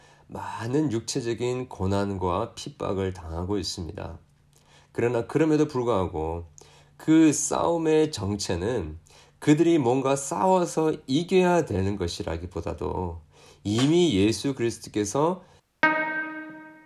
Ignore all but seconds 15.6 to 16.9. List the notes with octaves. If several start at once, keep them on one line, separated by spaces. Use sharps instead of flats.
D#4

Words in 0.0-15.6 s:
많은 육체적인 고난과 핍박을 당하고 있습니다. 그러나 그럼에도 불구하고 그 싸움의 정체는 그들이 뭔가 싸워서 이겨야 되는 것이라기보다도 이미 예수 그리스도께서